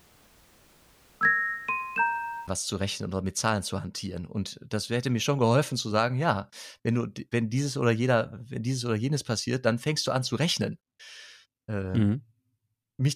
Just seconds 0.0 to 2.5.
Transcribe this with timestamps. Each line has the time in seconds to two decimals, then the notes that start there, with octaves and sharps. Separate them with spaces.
1.21 E6 G#6 A#6
1.68 C6 D#7
1.96 A#5 G6 E7